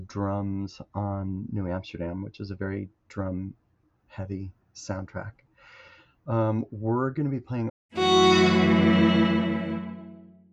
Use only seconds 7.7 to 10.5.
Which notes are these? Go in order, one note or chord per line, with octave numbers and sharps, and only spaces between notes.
F#2 E3 A3 E4 F#4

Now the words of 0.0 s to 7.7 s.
drums on New Amsterdam, which is a very drum heavy soundtrack. Um, we're going to be playing